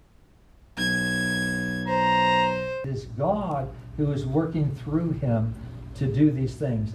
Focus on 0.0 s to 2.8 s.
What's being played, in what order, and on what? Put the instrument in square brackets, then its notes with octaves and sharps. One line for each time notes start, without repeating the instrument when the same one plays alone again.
[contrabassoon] B1 [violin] G#6
[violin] C5 [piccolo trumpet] A#5